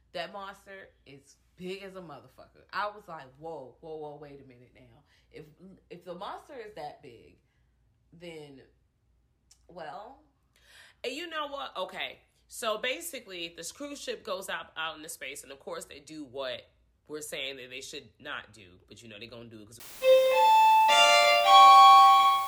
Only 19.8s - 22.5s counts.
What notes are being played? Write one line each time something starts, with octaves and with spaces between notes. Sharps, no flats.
C5
A5
D5 F5
G5 C#6